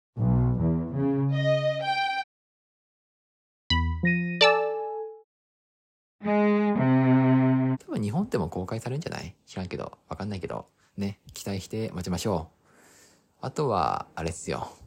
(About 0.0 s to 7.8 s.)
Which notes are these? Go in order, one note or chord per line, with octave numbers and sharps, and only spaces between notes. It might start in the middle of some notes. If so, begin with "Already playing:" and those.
B1
E2
C#3
D#5
G5
E2 B5
F3 A#6 D#7
A4 D5 G#5 A5 E6
G#3
C3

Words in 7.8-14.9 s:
多分日本でも公開されるんじゃない知らんけど、わかんないけど、ね、期待して待ちましょう。あとは、あれっすよ。